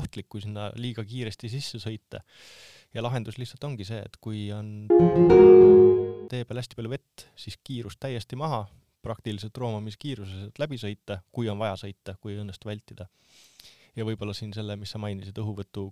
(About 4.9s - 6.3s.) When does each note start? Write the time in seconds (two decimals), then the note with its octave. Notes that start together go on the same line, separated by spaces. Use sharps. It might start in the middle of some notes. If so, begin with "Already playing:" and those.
Already playing: F4 G#4
5.00 F3
5.16 F3
5.30 G#3 F#4 A#4
5.45 G#2
5.61 G#3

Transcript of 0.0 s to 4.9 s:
ohtlik, kui sinna liiga kiiresti sisse sõita. ja lahendus lihtsalt ongi see, et kui on